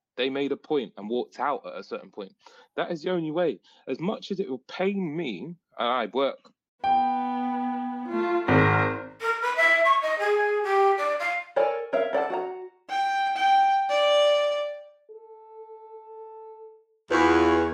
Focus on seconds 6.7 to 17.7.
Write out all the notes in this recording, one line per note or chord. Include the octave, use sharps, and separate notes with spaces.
B3 G5
A3 F4
G#1 A#4 C5
A#4
B4
E5
C#6
D#5
G#4
G4
D5
F5
A4 A#4 C#5 D5 G#5
A#4 C#5 E5 F5
A4 D5 F#5 A5
F#4 F#5 A#5
G5
G5
D5
A4
E2 F4 B4 C#6 G#6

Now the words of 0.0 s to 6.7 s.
They made a point and walked out at a certain point. That is the only way. As much as it will pain me, and I work